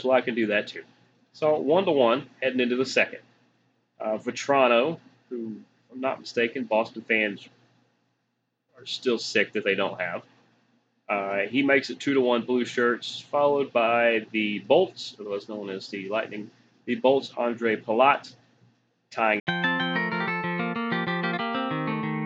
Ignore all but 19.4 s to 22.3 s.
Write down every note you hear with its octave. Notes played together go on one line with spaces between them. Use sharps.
F3 G5
C4 A5
F3 G5
A3 A#4
F3 A#4
G4
F3 A4
F3
A#3
A#3
F3 G4
F3 G4
A#3 G4
F4
A#3 G4
C4
D#3
A3
D#3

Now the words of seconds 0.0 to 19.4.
"Well, I can do that too." So one to one heading into the second. Uh, Vatrano, who, I'm not mistaken, Boston fans are still sick that they don't have. Uh, he makes it two to one Blue Shirts, followed by the Bolts, otherwise known as the Lightning. The Bolts, Andre Palat, tying